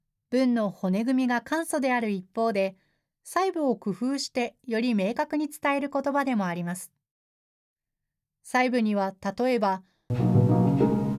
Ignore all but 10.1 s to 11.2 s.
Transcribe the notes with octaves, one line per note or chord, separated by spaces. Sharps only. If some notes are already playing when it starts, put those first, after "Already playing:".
Already playing: B2
F#3 A#3 D#4
B2
F#3 A#3 D#4
C#3
G#3 D#4 A#4
C#3